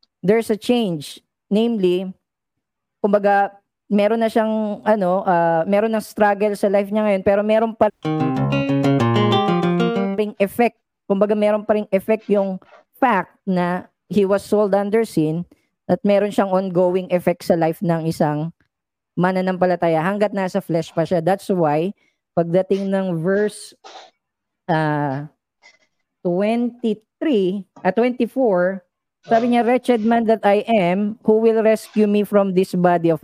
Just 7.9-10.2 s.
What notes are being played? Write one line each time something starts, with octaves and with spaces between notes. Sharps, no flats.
D#3
C3
C#2
C#4
C#3
C#3
A#2
G#3
G4
F3
F3
A#3
G3